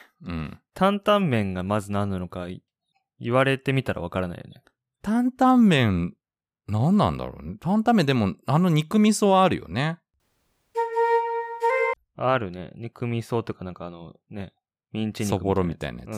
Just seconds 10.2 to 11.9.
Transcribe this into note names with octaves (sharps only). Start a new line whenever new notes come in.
A#4
A#4
A#4
C5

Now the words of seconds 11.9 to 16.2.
あるね。肉味噌とかなんかあのね、ミンチ肉そぼろみたいなやつ。